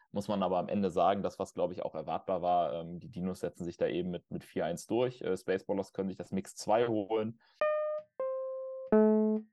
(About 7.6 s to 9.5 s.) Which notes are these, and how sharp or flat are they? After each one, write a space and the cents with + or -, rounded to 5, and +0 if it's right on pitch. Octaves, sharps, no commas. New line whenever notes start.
D#5 -40
C5 +10
A3 -35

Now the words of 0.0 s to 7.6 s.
Muss man aber am Ende sagen, das, was glaube ich auch erwartbar war, ähm, die Dinos setzen sich da eben mit, mit 4-1 durch. Äh, Spaceballers können sich das Mix 2 holen,